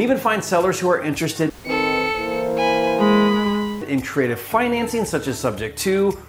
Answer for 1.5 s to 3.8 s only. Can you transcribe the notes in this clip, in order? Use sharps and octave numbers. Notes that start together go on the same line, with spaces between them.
D#3 C4 A4 B4 C#7
E3 A#3 C5
G#5 B5
G#3 B5